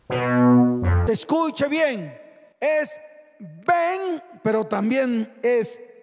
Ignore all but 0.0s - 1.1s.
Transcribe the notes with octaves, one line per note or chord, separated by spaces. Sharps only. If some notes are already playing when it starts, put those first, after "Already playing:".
B2
F2